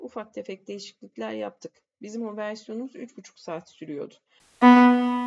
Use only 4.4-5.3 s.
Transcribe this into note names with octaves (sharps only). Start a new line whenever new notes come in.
B3